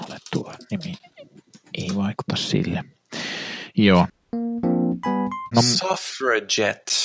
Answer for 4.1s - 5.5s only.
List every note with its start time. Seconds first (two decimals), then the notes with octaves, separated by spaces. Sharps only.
4.33 A#3
4.63 F3 A#3 C4 D4
5.03 G3 B3 G#5 B5
5.32 C6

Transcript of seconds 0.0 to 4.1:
ole tuo nimi. Ei vaikuta sille. Joo,